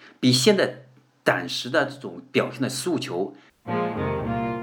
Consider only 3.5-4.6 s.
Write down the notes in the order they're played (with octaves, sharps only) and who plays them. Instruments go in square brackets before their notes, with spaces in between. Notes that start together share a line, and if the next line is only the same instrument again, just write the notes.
[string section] A#2 F3 G#3
F2 C3 D#3 G#3
C2 A#2 A#3 F4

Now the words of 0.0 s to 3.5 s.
比现在暂时的这种表现的诉求